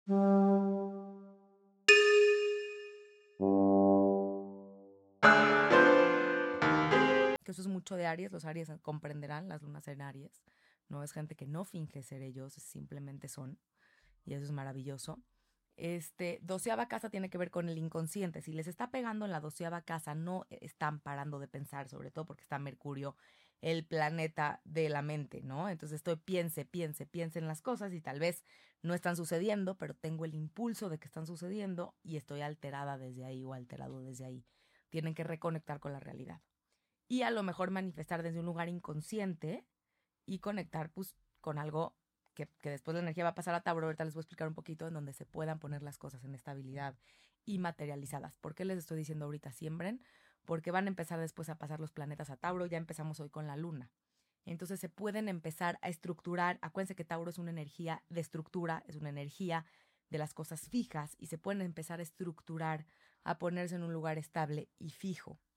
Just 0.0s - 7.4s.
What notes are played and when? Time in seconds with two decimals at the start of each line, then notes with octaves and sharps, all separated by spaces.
0.07 G3
1.88 G#4 A6 D#7
3.41 G2
5.23 D2 G#4 D5 E6 F#6
5.70 F3 B3 D4 C5
6.62 D#2
6.91 C4 G4 G#4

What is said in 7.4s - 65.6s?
que eso es mucho de Aries, los Aries comprenderán las lunas en Aries, no es gente que no finge ser ellos, simplemente son, y eso es maravilloso. Este, doceava casa tiene que ver con el inconsciente. Si les está pegando en la doceava casa, no están parando de pensar, sobre todo porque está Mercurio, el planeta de la mente, ¿no? Entonces estoy piense, piense, piense en las cosas y tal vez no están sucediendo, pero tengo el impulso de que están sucediendo y estoy alterada desde ahí o alterado desde ahí. Tienen que reconectar con la realidad. Y a lo mejor manifestar desde un lugar inconsciente y conectar pues con algo que, después la energía va a pasar a Tauro, ahorita les voy a explicar un poquito en donde se puedan poner las cosas en estabilidad y materializadas. ¿Por qué les estoy diciendo ahorita siembren? Porque van a empezar después a pasar los planetas a Tauro, ya empezamos hoy con la luna. Entonces se pueden empezar a estructurar, acuérdense que Tauro es una energía de estructura, es una energía de las cosas fijas y se pueden empezar a estructurar, a ponerse en un lugar estable y fijo,